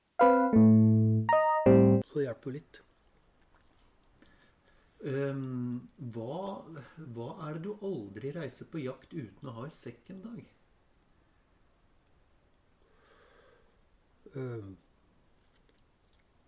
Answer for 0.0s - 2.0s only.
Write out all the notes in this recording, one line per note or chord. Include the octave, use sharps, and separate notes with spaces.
C4 B4 F5
A2 A3
D#5 A#5
A2 G3 C4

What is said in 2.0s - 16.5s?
Så det hjelper jo litt. Um, hva, hva, er det du aldri reiser på jakt uten å ha i sekk en dag? Um,